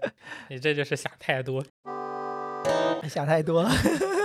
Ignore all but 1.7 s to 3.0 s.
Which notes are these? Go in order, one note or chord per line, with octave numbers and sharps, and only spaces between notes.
D3 B3 G4
E3 D#4 C#5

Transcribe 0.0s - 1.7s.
你这就是想太多。